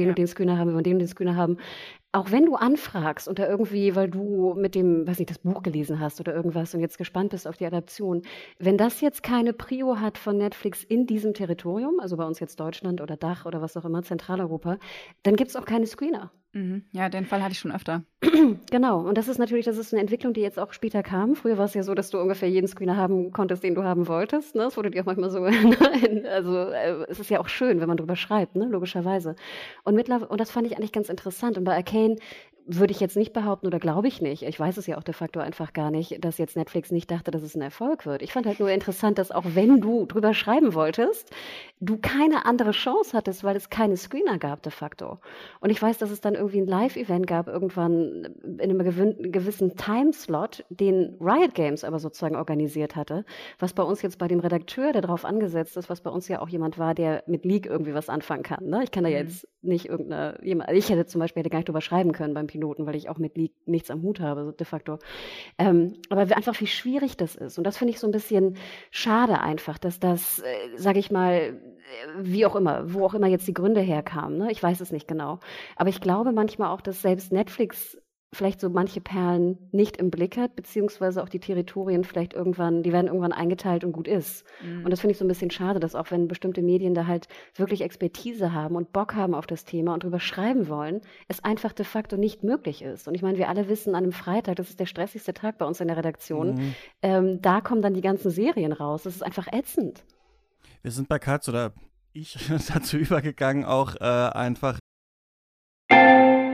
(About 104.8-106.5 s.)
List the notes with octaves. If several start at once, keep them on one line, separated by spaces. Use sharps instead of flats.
C4 F5 G5 A5